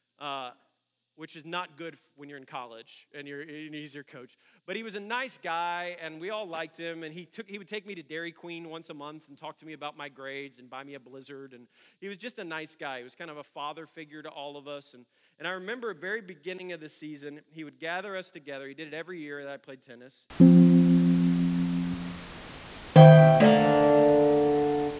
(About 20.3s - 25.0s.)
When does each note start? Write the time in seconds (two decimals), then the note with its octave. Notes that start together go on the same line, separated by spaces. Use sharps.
20.40 F3 C4
22.96 B2 D#3 E4 G5
23.40 D3 A3 A#3 D5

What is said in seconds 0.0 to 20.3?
Uh, which is not good when you're in college and, you're, and he's your coach. But he was a nice guy, and we all liked him. And he, took, he would take me to Dairy Queen once a month and talk to me about my grades and buy me a blizzard. And he was just a nice guy. He was kind of a father figure to all of us. And, and I remember very beginning of the season, he would gather us together. He did it every year that I played tennis.